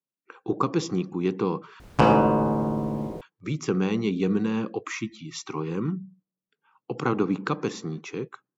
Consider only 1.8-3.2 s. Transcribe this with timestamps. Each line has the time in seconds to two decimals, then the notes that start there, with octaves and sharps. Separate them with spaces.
1.99 A1 G#2 B2 D3 A3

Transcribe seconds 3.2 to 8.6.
víceméně jemné obšití strojem, opravdový kapesníček